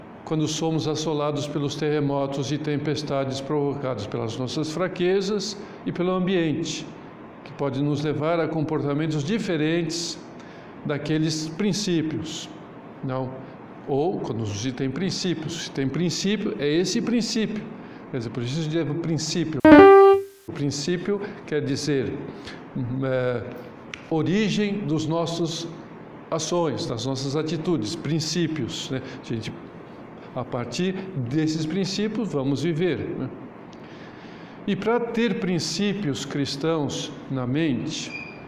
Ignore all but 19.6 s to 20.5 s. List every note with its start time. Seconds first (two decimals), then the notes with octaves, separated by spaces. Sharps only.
19.65 D#4
19.72 D4
19.79 G4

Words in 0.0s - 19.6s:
quando somos assolados pelos terremotos e tempestades provocados pelas nossas fraquezas e pelo ambiente, que pode nos levar a comportamentos diferentes daqueles princípios. Não. Ou, quando se tem princípios, se tem princípio, é esse princípio. Quer dizer, por isso dizer princípio.